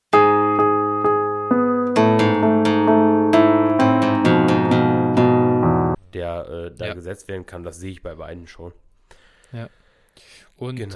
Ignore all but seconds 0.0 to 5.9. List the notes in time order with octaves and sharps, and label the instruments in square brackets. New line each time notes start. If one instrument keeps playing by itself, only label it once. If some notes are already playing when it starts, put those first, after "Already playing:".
[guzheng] G#2 [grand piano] G#4
[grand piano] G#4
G#4
B3
[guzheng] A2 [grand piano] A3
[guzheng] G#2
[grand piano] A3
[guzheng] G#2
[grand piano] A3
[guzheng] G#2 [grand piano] E4
[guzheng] A2 [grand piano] C4
[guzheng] G#2
[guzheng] F2 [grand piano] B2
[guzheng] G#2
[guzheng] F2 [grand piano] B2
[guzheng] G#2 [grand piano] B2
[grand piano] E2